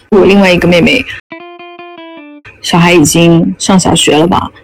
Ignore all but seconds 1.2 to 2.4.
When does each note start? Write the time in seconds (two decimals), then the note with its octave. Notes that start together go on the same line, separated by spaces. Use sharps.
1.32 E4
1.40 F4
1.59 F4
1.79 F4
1.98 E4
2.17 D4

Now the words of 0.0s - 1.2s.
我另外一个妹妹，